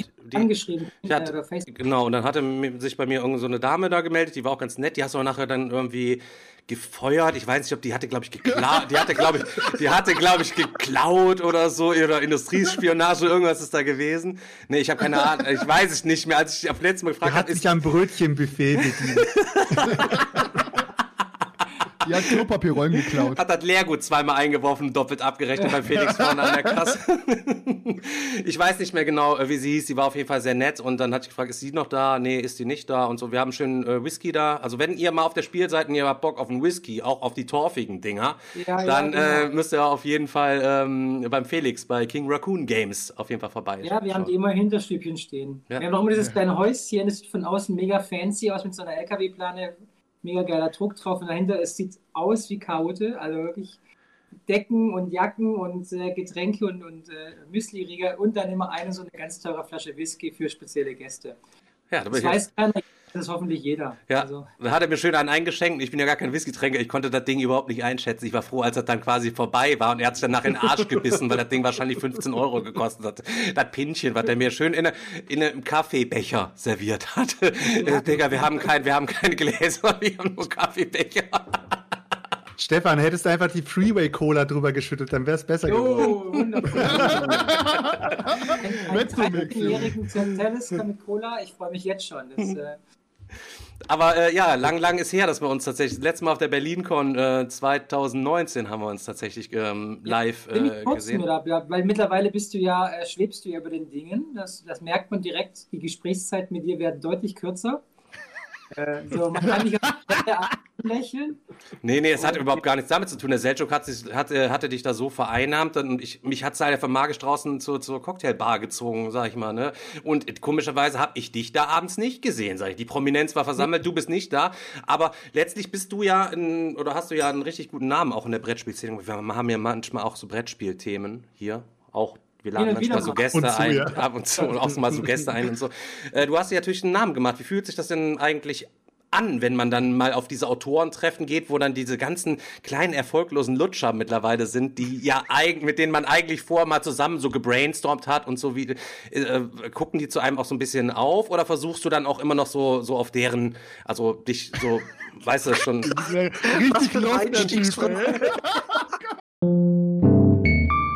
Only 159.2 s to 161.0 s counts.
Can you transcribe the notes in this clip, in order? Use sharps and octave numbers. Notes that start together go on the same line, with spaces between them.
F3
G2 C3 A3
D#2 C#7
D6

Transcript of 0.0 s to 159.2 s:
Die, angeschrieben. Ich hatte, genau, und dann hatte sich bei mir irgend so eine Dame da gemeldet, die war auch ganz nett, die hast du auch nachher dann irgendwie gefeuert. Ich weiß nicht, ob die hatte, glaube ich, geklaut. Die hatte, glaube ich, die hatte, glaube ich, geklaut oder so ihre Industriespionage. Irgendwas ist da gewesen. Nee, ich habe keine Ahnung. Ich weiß es nicht mehr. Als ich auf letztes Mal gefragt habe, ist sich am Brötchenbuffet bedient. Die hat Klopapierrollen geklaut. Hat das Leergut zweimal eingeworfen, doppelt abgerechnet bei Felix vorne an der Kasse. ich weiß nicht mehr genau, äh, wie sie hieß. Sie war auf jeden Fall sehr nett. Und dann hatte ich gefragt, ist sie noch da? Nee, ist sie nicht da? Und so. Wir haben schön äh, Whisky da. Also wenn ihr mal auf der Spiel seid und ihr habt Bock auf einen Whisky, auch auf die torfigen Dinger, ja, dann ja, genau. äh, müsst ihr auf jeden Fall ähm, beim Felix bei King Raccoon Games auf jeden Fall vorbei. Ja, wir haben die immer hinter Stübchen stehen. Ja. Wir haben noch immer dieses kleine Häuschen, das sieht von außen mega fancy aus mit so einer LKW-Plane mega geiler Druck drauf und dahinter, es sieht aus wie Kaute, also wirklich Decken und Jacken und äh, Getränke und, und äh, Müsli-Riegel und dann immer eine so eine ganz teure Flasche Whisky für spezielle Gäste. Ja, da das weiß keiner, das ist hoffentlich jeder. Ja, also. da hat er mir schön einen eingeschenkt. Ich bin ja gar kein Whisky-Tränker. Ich konnte das Ding überhaupt nicht einschätzen. Ich war froh, als er dann quasi vorbei war und er hat sich dann nach in den Arsch gebissen, weil das Ding wahrscheinlich 15 Euro gekostet hat. Das Pinchen, was er mir schön in, in einem Kaffeebecher serviert hat. Ja. Äh, Digga, wir haben, kein, wir haben keine Gläser, wir haben nur Kaffeebecher. Stefan, hättest du einfach die Freeway Cola drüber geschüttet, dann wäre es besser oh, geworden. Ein mit Cola, ich freue mich jetzt schon. Das, äh aber äh, ja, lang, lang ist her, dass wir uns tatsächlich, letztes Mal auf der BerlinCon äh, 2019 haben wir uns tatsächlich ähm, live äh, gesehen. Da, weil mittlerweile bist du ja, äh, schwebst du ja über den Dingen. Das, das merkt man direkt, die Gesprächszeiten mit dir werden deutlich kürzer. Äh, so, man kann nicht lächeln. Nee, nee, es hat überhaupt gar nichts damit zu tun. Der Selchuk hat sich, hat, hatte dich da so vereinnahmt und ich, mich hat es einfach magisch draußen zur, zur Cocktailbar gezogen, sag ich mal. Ne? Und komischerweise habe ich dich da abends nicht gesehen, sag ich. Die Prominenz war versammelt, du bist nicht da. Aber letztlich bist du ja, in, oder hast du ja einen richtig guten Namen auch in der Brettspielszene. Wir haben ja manchmal auch so Brettspielthemen hier, auch wir laden manchmal so Gäste zu, ein, ja. ab und zu, und auch mal so Gäste ein und so. Äh, du hast dir natürlich einen Namen gemacht. Wie fühlt sich das denn eigentlich an, wenn man dann mal auf diese Autorentreffen geht, wo dann diese ganzen kleinen erfolglosen Lutscher mittlerweile sind, die ja eigentlich, mit denen man eigentlich vorher mal zusammen so gebrainstormt hat und so wie äh, gucken die zu einem auch so ein bisschen auf oder versuchst du dann auch immer noch so so auf deren, also dich so, weißt du schon, richtig los,